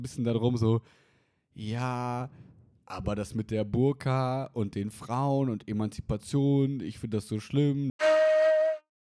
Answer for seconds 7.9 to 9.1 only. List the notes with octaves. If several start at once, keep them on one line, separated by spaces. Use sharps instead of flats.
D#5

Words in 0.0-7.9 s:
bisschen darum, so, ja, aber das mit der Burka und den Frauen und Emanzipation, ich finde das so schlimm,